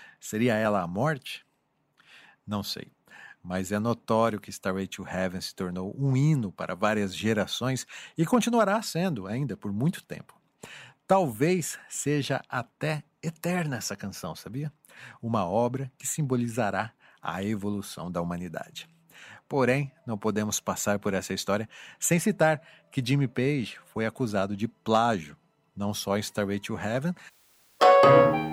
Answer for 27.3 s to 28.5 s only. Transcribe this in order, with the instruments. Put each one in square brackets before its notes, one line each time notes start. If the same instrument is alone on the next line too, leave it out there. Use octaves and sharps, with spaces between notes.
[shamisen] A4 B4 F#5 [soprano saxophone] C#5
[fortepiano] B1 C#3 B3 [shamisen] G#4
[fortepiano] D#2
[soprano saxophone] G5